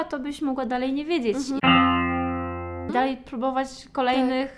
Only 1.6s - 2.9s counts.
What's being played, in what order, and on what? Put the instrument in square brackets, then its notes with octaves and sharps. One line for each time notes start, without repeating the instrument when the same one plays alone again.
[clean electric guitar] F2 F3 C4